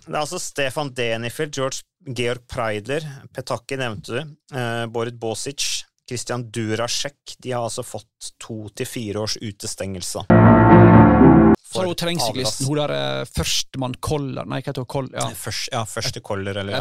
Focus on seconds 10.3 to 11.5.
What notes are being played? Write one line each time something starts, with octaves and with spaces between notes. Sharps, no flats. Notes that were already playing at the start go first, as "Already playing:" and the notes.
Already playing: A#1 A2 F3
A#1
A2 F3
D2
C3 E3